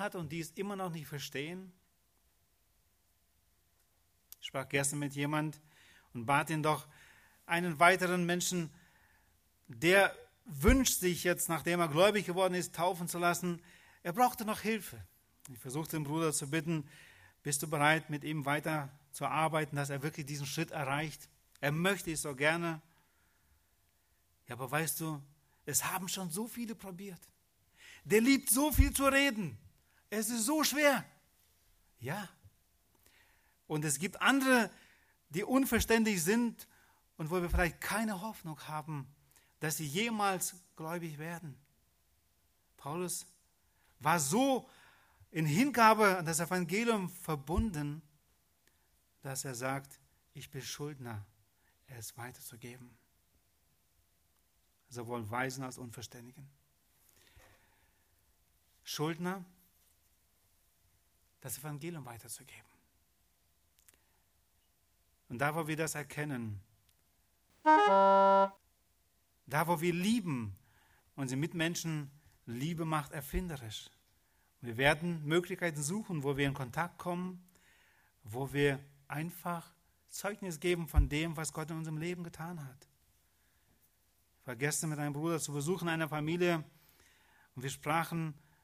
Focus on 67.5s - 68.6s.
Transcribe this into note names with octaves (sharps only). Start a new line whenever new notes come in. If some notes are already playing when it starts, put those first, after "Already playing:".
D#4
G#4
G3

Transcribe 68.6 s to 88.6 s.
da, wo wir lieben, unsere Mitmenschen, Liebe macht erfinderisch. Wir werden Möglichkeiten suchen, wo wir in Kontakt kommen, wo wir einfach Zeugnis geben von dem, was Gott in unserem Leben getan hat. Ich war gestern mit einem Bruder zu Besuch in einer Familie und wir sprachen,